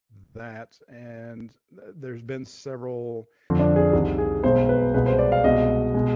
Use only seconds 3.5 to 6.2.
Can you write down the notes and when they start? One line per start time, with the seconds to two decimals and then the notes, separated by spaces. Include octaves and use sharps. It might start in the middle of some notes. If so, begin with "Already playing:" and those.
Already playing: F2 D3 F3 C4
3.59 D4
3.76 G#4
3.93 C2 C3 D#3
4.18 G#4
4.43 B1 B2 G#3 C5
4.69 B4
4.94 C2 B2 G#3 B4
5.06 C5
5.19 D5
5.32 F5
5.44 C2 B2 G#3 D#5
5.94 B2 G#3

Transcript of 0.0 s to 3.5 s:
that, and there's been several